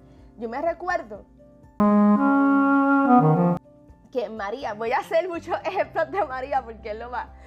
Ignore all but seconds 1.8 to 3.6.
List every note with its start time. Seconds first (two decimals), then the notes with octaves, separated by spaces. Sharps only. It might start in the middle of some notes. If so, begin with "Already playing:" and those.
Already playing: G#3
2.17 C#4
3.07 B3
3.21 D#3
3.36 F3